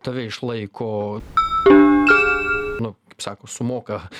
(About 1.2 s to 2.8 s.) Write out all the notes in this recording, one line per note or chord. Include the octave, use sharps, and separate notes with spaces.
E6
D4 G4
G#4 F6 E7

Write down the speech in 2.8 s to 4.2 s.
nu kaip sako sumoka